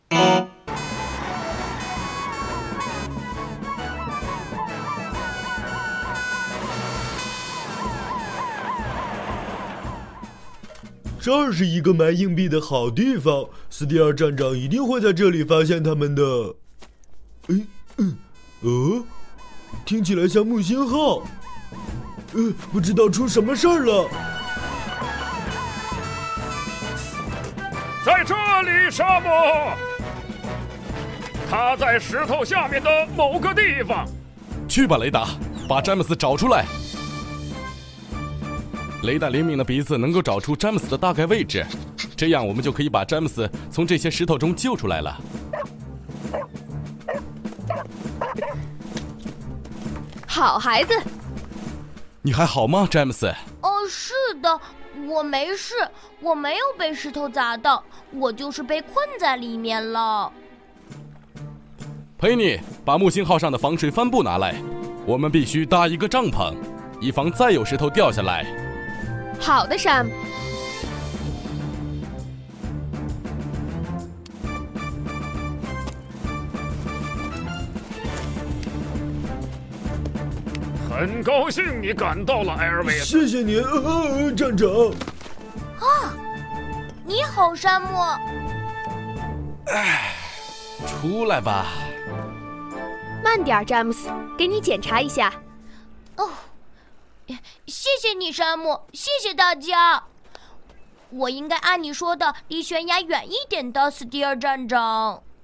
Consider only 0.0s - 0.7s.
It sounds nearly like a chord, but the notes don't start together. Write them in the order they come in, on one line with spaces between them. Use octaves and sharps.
E3 B3 F#3 A#3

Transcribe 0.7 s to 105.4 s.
这儿是一个埋硬币的好地方，斯蒂尔站长一定会在这里发现他们的。哎，嗯，呃，听起来像木星号。呃，不知道出什么事儿了。在这里，沙漠。他在石头下面的某个地方。去吧，雷达，把詹姆斯找出来。雷达灵敏的鼻子能够找出詹姆斯的大概位置，这样我们就可以把詹姆斯从这些石头中救出来了。好孩子，你还好吗，詹姆斯？哦，是的，我没事，我没有被石头砸到，我就是被困在里面了。佩妮，把木星号上的防水帆布拿来，我们必须搭一个帐篷，以防再有石头掉下来。好的，山姆。很高兴你赶到了，艾尔维斯。谢谢你，呃、站长。啊，你好，山姆。唉，出来吧。慢点，詹姆斯，给你检查一下。哦，谢谢你，山姆，谢谢大家。我应该按你说的，离悬崖远一点的，斯蒂尔站长。